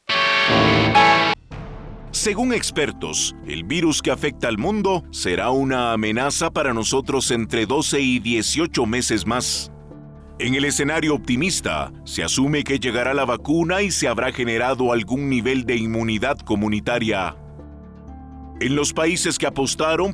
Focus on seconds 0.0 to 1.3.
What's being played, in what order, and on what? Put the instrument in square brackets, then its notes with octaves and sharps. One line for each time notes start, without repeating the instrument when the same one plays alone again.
[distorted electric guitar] A3 G4 [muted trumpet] C#5
[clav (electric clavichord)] A1 D#2 A2
[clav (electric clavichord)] E3 A4 [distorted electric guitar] G3 A3 [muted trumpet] C#5 [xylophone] G#5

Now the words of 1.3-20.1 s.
Según expertos, el virus que afecta al mundo será una amenaza para nosotros entre 12 y 18 meses más. En el escenario optimista, se asume que llegará la vacuna y se habrá generado algún nivel de inmunidad comunitaria. En los países que apostaron